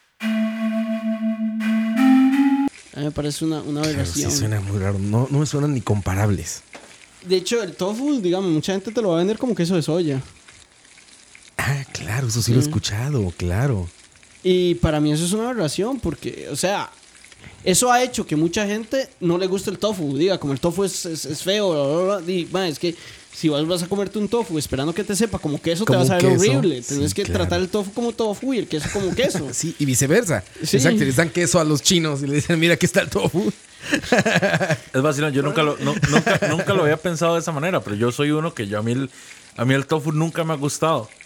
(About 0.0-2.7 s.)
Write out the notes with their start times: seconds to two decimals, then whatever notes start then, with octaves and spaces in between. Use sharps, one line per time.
0.22 A3
1.62 A3
1.96 C4
2.32 C#4